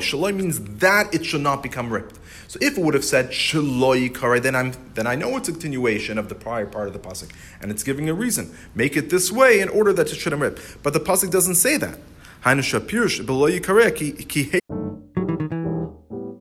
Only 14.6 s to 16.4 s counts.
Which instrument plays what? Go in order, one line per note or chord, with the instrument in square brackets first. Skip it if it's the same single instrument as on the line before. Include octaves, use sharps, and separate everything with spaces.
[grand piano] G1 F#2 D#3 A3
[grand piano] B1 A2 G3 [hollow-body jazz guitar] F#3
[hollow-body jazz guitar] E3
D#3
E3
[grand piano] E1 D#2 D#3 G3
A2 G3 B3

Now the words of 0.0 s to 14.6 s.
Shaloi means that it should not become ripped. So if it would have said shaloi kara, then I'm then I know it's a continuation of the prior part of the pasuk, and it's giving a reason. Make it this way in order that it shouldn't rip. But the pasuk doesn't say that.